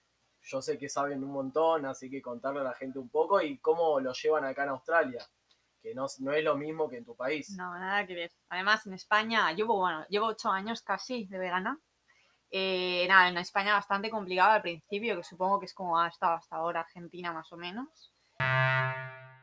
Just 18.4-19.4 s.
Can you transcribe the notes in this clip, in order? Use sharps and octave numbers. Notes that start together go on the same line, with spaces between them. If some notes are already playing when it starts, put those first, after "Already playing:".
Already playing: C3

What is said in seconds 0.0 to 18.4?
Yo sé que saben un montón, así que contarle a la gente un poco y cómo lo llevan acá en Australia, que no, no es lo mismo que en tu país. No, nada que ver. Además, en España, llevo, bueno, llevo 8 años casi de vegana. Eh, nada, en España bastante complicado al principio, que supongo que es como ha estado hasta ahora Argentina más o menos.